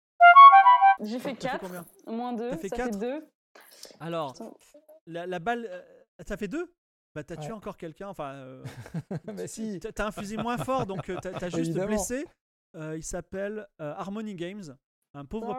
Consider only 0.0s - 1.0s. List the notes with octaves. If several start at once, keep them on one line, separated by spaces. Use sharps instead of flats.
F5
C#6
G5
B5
G5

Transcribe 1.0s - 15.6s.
J'ai fait t'as fait 4, combien? moins 2, T'as fait ça fait 2. Alors, la, la balle. euh, ça fait 2 Bah, t'as tué encore quelqu'un. Enfin, euh, Mais si. t'as t'as un fusil moins fort, donc euh, t'as t'as juste Évidemment. blessé. Euh, il s'appelle euh, Harmony Games, un pauvre Sorry.